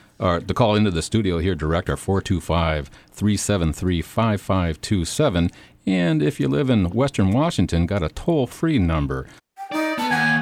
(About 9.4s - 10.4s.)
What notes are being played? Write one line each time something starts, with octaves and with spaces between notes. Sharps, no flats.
G5
D#4 D5
B3 A5
D#2 F#5 G#5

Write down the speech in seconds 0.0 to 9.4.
are to call into the studio here direct are 425 373 5527. And if you live in Western Washington, got a toll free number.